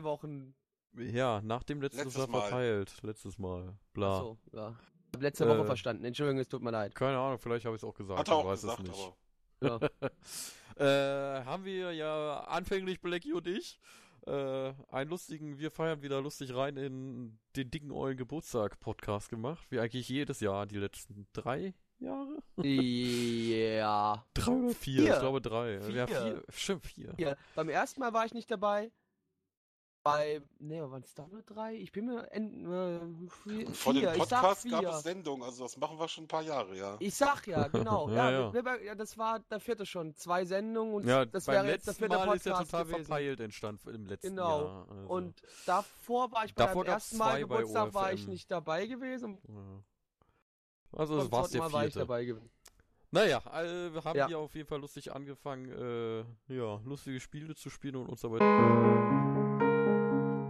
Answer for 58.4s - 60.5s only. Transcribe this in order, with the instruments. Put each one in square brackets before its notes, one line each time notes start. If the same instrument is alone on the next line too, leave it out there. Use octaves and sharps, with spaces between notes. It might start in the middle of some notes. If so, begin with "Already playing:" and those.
Already playing: [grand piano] G#3 B4
A#2
G#3
C#3
G#3
C#3 A#4
G#3
C#3